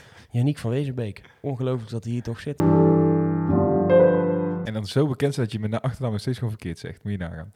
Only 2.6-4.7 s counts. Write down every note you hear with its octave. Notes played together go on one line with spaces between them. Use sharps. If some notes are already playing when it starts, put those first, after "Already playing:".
Already playing: G2 E3
A4
G2 D3 F3
C5
B4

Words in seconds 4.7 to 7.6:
En dan zo bekend dat je met de achternaam nog steeds gewoon verkeerd zegt. Moet je nagaan.